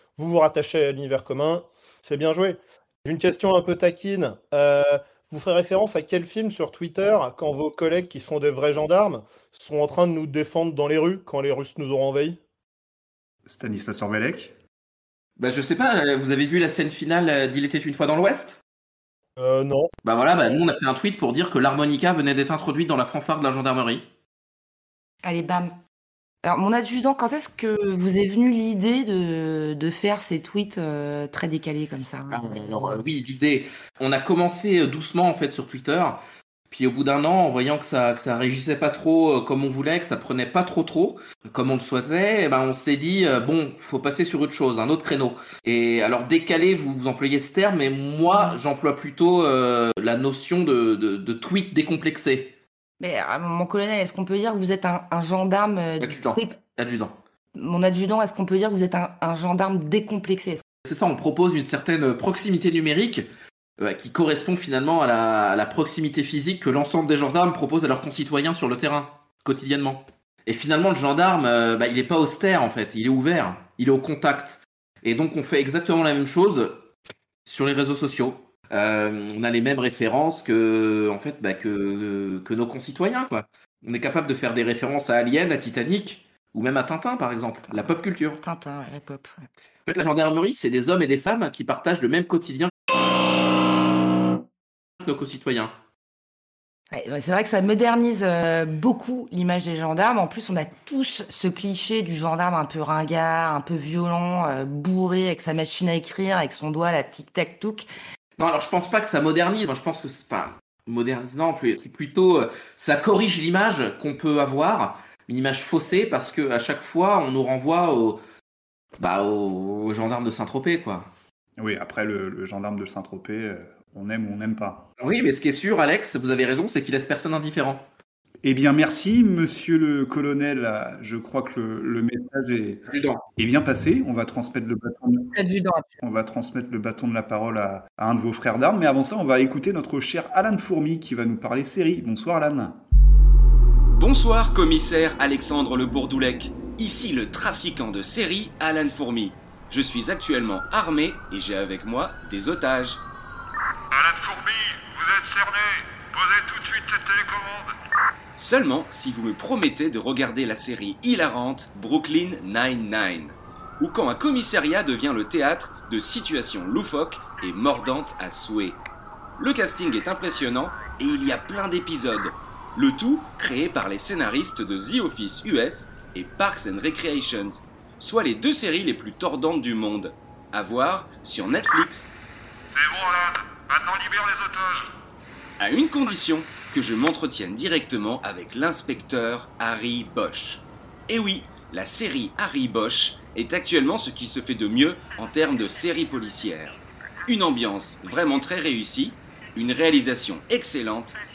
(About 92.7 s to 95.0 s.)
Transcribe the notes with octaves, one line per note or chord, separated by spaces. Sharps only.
B1 C5